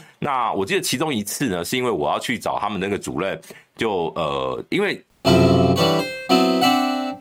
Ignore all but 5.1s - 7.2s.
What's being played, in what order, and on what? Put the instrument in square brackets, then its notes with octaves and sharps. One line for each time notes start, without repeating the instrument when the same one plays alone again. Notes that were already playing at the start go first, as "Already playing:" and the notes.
[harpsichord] B1 F#2 C3 F3 E4 A#4
D3 E3 G3 B4 C#5
C5
F#3 B3 C4 E4
C4 D4 E5 F#5